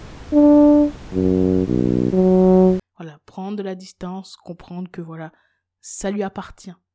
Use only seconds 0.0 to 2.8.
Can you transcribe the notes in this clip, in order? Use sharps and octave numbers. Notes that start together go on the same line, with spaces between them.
D4
F#2
B1
F#3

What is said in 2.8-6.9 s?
voilà, prendre de la distance, comprendre que voilà, ça lui appartient.